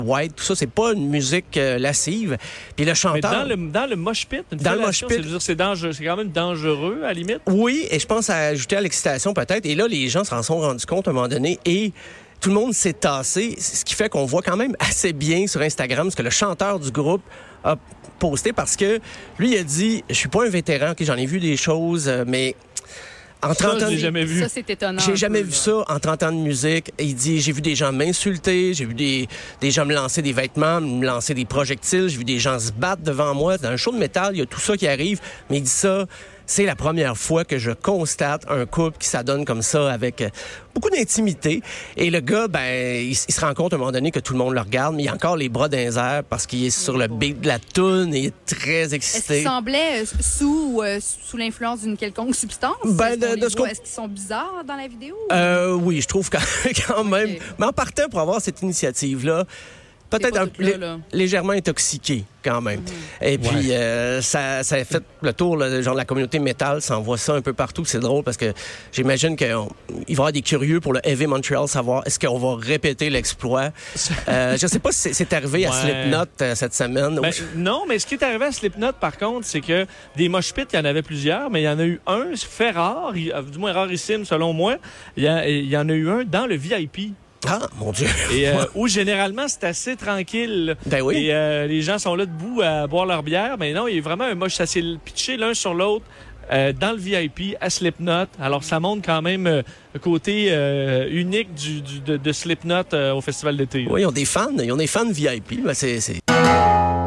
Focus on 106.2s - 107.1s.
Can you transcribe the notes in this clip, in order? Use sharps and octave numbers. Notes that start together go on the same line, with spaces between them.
E3 B3
F2 G#4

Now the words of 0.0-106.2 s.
White, tout ça, c'est pas une musique euh, lascive. Puis le chanteur dans le dans le mosh pit, dans le mosh pit, c'est dangereux, c'est quand même dangereux à la limite? Oui, et je pense à ajouter à l'excitation peut-être. Et là, les gens s'en sont rendus compte à un moment donné et tout le monde s'est tassé, ce qui fait qu'on voit quand même assez bien sur Instagram ce que le chanteur du groupe a posté parce que lui il a dit je suis pas un vétéran, que j'en ai vu des choses, euh, mais en 30 ça, ans, jamais vu. Ça, c'est étonnant. J'ai jamais vu ça en 30 ans de musique. Il dit, j'ai vu des gens m'insulter, j'ai vu des, des gens me lancer des vêtements, me lancer des projectiles, j'ai vu des gens se battre devant moi. Dans un show de métal, il y a tout ça qui arrive. Mais il dit ça, c'est la première fois que je constate un couple qui s'adonne comme ça avec euh, beaucoup d'intimité. Et le gars, ben, il, se rend compte à un moment donné que tout le monde le regarde, mais il a encore les bras dans parce qu'il est sur le beat de la toune et il est très excité. Est-ce qu'il semblait euh, sous euh, sous l'influence d'une quelconque substance? Ben, de, Est-ce qu'ils sont bizarres dans la vidéo? Euh, oui, je trouve quand, même. Mais en partant pour avoir cette initiative-là, peut-être un, légèrement intoxiqué quand même. Mm. Et puis euh, ça, ça a fait le tour, là, genre la communauté métal s'envoie ça un peu partout. C'est drôle parce que j'imagine qu'il va y avoir des curieux pour le Heavy Montreal savoir est-ce qu'on va répéter l'exploit. euh, je sais pas si c'est arrivé à Slipknot euh, cette semaine. Ben, non, mais ce qui est arrivé à Slipknot par contre, c'est que des mosh pits, il y en avait plusieurs, mais il y en a eu un fait rare, du moins rarissime selon moi. Il y, il y en a eu un dans le VIP. Ah, mon Dieu. Et euh, où généralement c'est assez tranquille. Ben oui. Et euh, les gens sont là debout à boire leur bière. Mais non, il y a vraiment un moche, ça s'est pitché l'un sur l'autre. Euh, dans le VIP à Slipknot. Alors, ça montre quand même euh, le côté euh, unique du, du, de, de, Slipknot au Festival d'été. Oui, ils ont des fans. Ils ont des fans VIP. Ben, c'est, c'est,